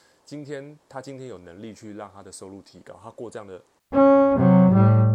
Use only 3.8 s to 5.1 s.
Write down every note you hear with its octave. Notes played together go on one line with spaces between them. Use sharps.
C#4
C3 F#3
A2 G3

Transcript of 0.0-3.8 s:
今天他今天有能力去让他的收入提高，他过这样的